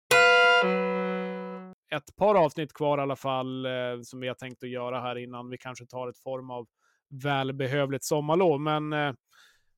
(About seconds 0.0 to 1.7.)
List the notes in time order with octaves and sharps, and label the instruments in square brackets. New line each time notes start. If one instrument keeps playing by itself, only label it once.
[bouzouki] B4 [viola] F5
[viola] F#3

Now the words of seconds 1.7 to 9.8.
ett par avsnitt kvar i alla fall eh, som vi har tänkt att göra här innan vi kanske tar ett form av välbehövligt sommarlov. Men eh,